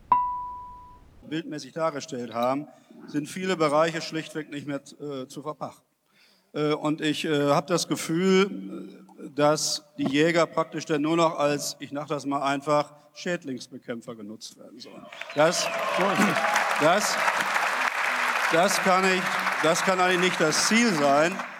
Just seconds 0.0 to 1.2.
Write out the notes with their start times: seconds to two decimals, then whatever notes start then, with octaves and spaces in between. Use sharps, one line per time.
0.12 B5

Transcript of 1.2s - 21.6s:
bildmäßig dargestellt haben, sind viele Bereiche schlichtweg nicht mehr äh, zu verpachten. Äh, und ich äh, habe das Gefühl, dass die Jäger praktisch dann nur noch als, ich nach das mal einfach, Schädlingsbekämpfer genutzt werden sollen. Das, das, das, kann, ich, das kann eigentlich nicht das Ziel sein.